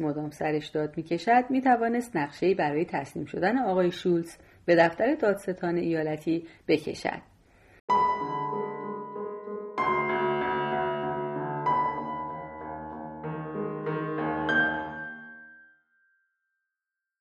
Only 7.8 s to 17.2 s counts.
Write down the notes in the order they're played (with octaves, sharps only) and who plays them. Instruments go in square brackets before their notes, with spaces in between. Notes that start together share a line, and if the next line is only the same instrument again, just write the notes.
[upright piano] G#3 [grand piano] B5
[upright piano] D3
G#3
G#3
G#3
G#3
[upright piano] D2 [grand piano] C6
[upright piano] D2
D2
D2
D2
D3
[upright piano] D#2 [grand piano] B5
[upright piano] D#2
D#2
D#2
D#2
D#3
G#3
D#3
D#2
[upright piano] D#2 [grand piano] G6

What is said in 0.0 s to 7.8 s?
مدام سرش داد می‌کشد می‌توانست نقشهای برای تسلیم شدن آقای شولز به دفتر دادستان ایالتی بکشد.